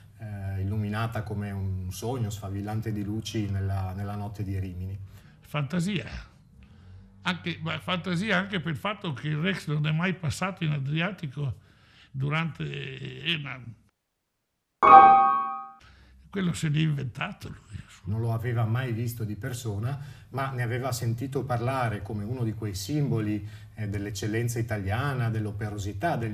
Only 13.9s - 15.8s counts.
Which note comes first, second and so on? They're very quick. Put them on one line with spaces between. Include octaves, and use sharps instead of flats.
C#6 D#6 G5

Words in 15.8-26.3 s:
quello se l'è inventato lui. Non lo aveva mai visto di persona, ma ne aveva sentito parlare come uno di quei simboli eh, dell'eccellenza italiana, dell'operosità, del